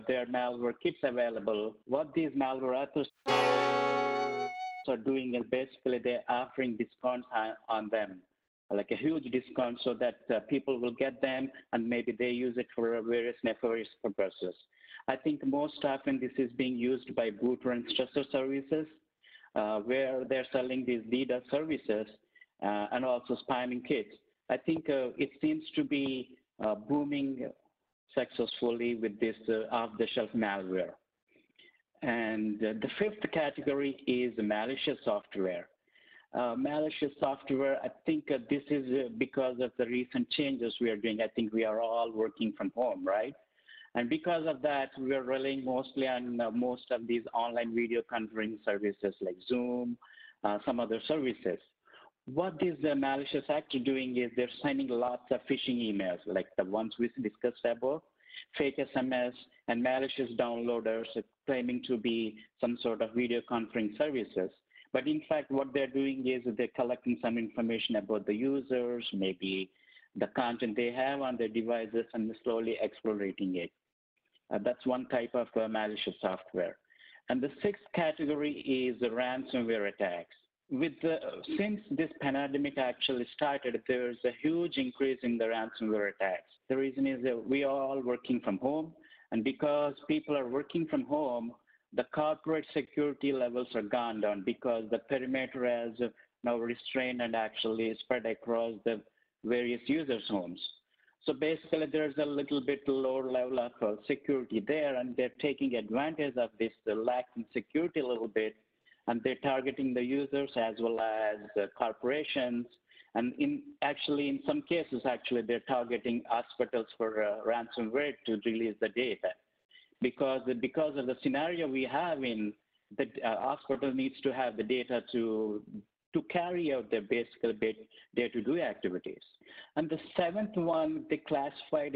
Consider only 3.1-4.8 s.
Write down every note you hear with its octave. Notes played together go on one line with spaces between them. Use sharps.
B2 A3 C#4 G#4 F#5